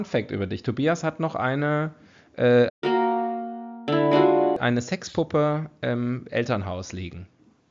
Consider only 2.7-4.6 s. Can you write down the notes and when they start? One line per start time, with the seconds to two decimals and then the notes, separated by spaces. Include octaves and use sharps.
2.83 A#3 F#4 A#4
3.88 D3 E4
4.11 G#3 D4 F4 F#4